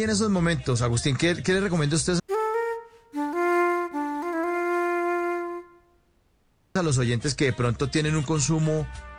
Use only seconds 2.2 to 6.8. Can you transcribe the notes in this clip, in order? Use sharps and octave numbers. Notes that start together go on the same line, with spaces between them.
G4
A4
A#4
D4
F4
D4
F4
E4
F4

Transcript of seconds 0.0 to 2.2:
en esos momentos, Agustín? ¿Qué, le recomienda a ustedes